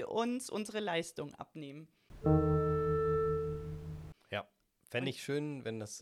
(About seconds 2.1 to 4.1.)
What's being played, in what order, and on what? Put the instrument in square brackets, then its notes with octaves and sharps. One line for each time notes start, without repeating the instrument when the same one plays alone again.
[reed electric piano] E2 D#3 [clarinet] A4